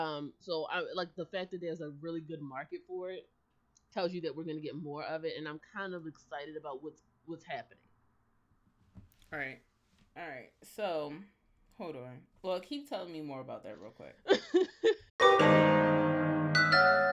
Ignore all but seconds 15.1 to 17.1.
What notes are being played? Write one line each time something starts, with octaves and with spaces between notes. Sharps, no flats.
G4 A#4 B4 C#6 D6 A#6
G1 D#3 G#3 C5 D5 A5 F7
D#6 E6 F#6 B6
C#5 E5 F#5 F6 A6